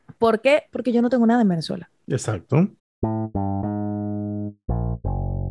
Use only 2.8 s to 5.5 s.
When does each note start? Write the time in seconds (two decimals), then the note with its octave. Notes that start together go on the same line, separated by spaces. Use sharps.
3.03 A2
3.35 G2
3.63 G#2
4.69 A#1
5.05 F#1